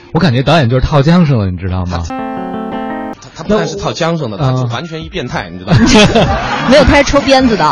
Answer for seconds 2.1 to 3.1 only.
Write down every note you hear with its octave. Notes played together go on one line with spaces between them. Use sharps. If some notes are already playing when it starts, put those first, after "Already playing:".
Already playing: C4
A3
F#3
A3
A3 C4
D#4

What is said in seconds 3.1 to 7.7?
他他不但是套缰绳的，他是啊完全一变态，你知道吗？没有，他是抽鞭子的。